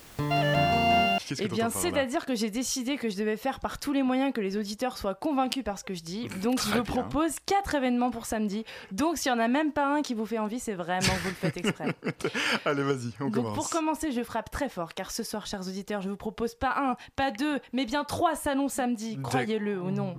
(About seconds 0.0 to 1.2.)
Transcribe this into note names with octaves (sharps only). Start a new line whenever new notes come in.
D3
F5
G3
D5
F2 F5
A#3
G3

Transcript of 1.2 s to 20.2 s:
Qu'est-ce que Eh bien, c'est-à-dire que j'ai décidé que je devais faire par tous les moyens que les auditeurs soient convaincus par ce que je dis. Donc, Très je bien. propose quatre événements pour samedi. Donc, s'il n'y en a même pas un qui vous fait envie, c'est vraiment vous le faites exprès. Allez, vas-y, on Donc, commence. pour commencer, je frappe très fort, car ce soir, chers auditeurs, je vous propose pas un, pas deux, mais bien trois salons samedi, croyez-le ou non.